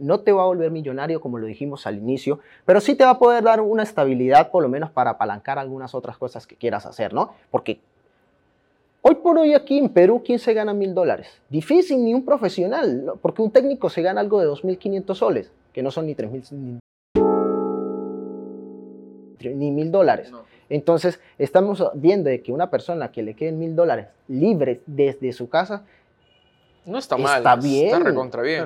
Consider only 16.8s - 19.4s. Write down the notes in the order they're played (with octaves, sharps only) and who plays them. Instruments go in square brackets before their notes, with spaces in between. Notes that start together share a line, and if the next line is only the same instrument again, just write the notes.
[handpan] G3 C4 D#4 F#4 G#4 A4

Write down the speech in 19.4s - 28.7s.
tre- ni mil dólares. No. Entonces, estamos viendo de que una persona que le queden mil dólares libres desde su casa, No está mal. Está bien. Está recontra bien.